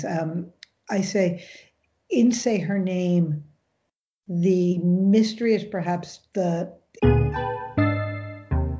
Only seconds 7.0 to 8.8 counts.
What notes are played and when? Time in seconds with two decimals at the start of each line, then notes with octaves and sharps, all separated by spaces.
7.02 D2 A#2 D3 B3 G#4 D#7
7.32 B4 G5 A5
7.77 G#2 D4 D#5 E6 A6 C7
8.51 D#2 C3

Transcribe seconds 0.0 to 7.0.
Um, I say, in say her name, the mystery is perhaps the